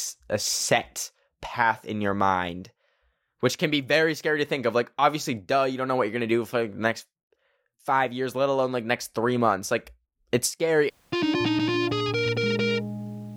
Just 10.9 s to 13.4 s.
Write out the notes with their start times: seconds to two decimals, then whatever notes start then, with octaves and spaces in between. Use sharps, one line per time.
11.13 F4
11.23 D4 D#4
11.35 F4
11.40 A#2
11.46 D#4
11.57 A#2 D#4
11.69 F4
11.74 D4
11.91 A#2 G#4
12.08 A#2
12.14 A#4
12.26 A#2
12.37 A#4
12.43 G#3
12.59 G#3 A#4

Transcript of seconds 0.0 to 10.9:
a set path in your mind, which can be very scary to think of. Like, obviously, duh, you don't know what you're gonna do for like the next five years, let alone like next three months. Like, it's scary.